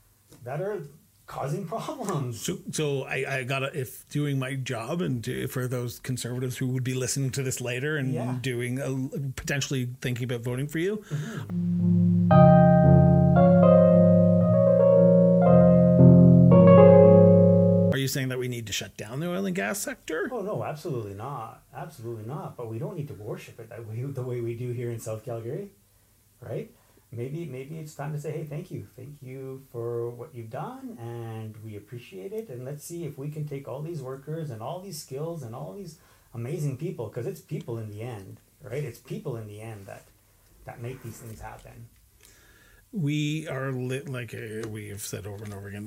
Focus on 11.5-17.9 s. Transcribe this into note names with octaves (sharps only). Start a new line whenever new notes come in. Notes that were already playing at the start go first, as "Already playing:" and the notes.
Already playing: G#2 F3
G#2 F3
F2 C#3 F3 D#5 G5
F2 C#3 F3
G#2 F3 C#5 F5
C5 D#5
G#2 F3
A#2 F3 D#5
C#5
C5
A#4 C#5
A#2 F3
F5
F2 C3 F3 C5 D#5
F2 C3 F3
G#2 F3 A#4 C#5
C#5
G#4 C5
G#2
F3